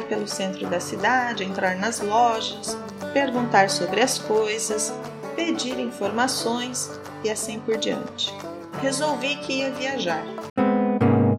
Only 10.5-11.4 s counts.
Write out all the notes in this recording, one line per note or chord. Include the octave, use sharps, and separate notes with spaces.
G#3 B3 C4
G#2 C3 A#3 B3 C#4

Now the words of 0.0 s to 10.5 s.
pelo centro da cidade, entrar nas lojas, perguntar sobre as coisas, pedir informações e assim por diante. Resolvi que ia viajar